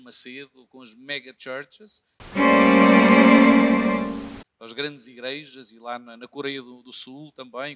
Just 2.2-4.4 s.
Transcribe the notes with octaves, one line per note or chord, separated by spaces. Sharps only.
G3 A3 A#3 C#4 C5 D5